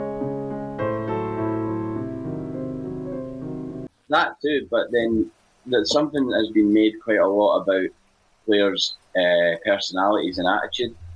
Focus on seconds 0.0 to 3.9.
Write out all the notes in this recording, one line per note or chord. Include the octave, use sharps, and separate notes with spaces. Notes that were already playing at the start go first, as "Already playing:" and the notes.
Already playing: C#3 G#3 C#5 D#5
C#3
G#3
A2 C5
F#3 A4
A2 E4
F#3
C3
D#3 F#3
C3 C5
D#3 F#3
C#5
C3 C5
D#3 F#3
C3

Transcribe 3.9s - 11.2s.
that, that too, but then that something has been made quite a lot about players' uh, personalities and attitude,